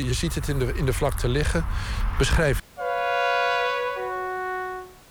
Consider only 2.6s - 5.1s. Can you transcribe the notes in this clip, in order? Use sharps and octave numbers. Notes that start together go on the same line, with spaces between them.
B4 C#5 F5
F#4